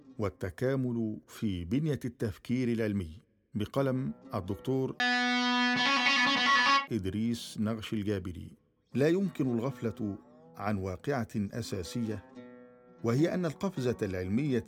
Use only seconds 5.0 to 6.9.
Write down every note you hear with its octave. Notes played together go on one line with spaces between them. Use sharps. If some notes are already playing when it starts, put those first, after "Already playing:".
Already playing: B3
B3
C#4
B3
C#4
B3
C#4
B3
C#4
B3
C#4